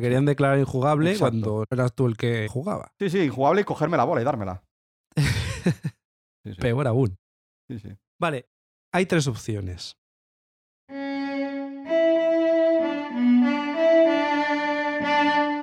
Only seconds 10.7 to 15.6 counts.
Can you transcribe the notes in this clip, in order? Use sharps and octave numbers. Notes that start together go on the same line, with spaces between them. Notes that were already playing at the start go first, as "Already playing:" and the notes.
C#4
E4
E4
D4
B3
D4
E4
D4
D4